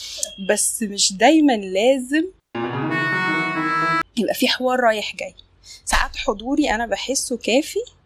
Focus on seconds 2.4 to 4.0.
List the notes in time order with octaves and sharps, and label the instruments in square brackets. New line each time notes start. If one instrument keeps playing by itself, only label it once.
[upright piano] A#2
B2
C#3
D#3
[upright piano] E3 [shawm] F#4
[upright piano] F#3
D#3
E3
[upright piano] D#3 [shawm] E4
[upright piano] E3